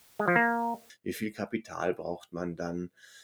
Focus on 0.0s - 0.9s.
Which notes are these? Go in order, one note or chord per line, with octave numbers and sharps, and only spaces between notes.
G#3
F3
A#3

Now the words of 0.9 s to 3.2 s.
wie viel Kapital braucht man dann.